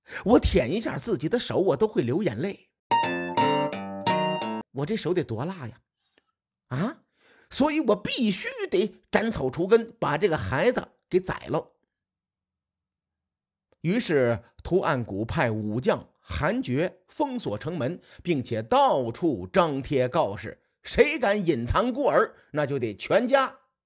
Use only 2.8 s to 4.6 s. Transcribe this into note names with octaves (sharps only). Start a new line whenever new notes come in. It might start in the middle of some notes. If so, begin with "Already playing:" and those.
A#5
F2 A5
D3 G3 C4 A#5
G2
D#3 F#3 A#5
A2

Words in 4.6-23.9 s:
我这手得多辣呀！啊，所以我必须得斩草除根，把这个孩子给宰了。于是，图案谷派武将韩厥封锁城门，并且到处张贴告示：谁敢隐藏孤儿，那就得全家